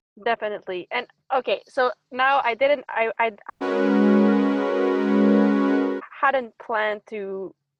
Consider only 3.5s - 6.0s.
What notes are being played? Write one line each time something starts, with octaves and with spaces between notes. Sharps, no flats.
G#3 C#4 F#4 A#4 B4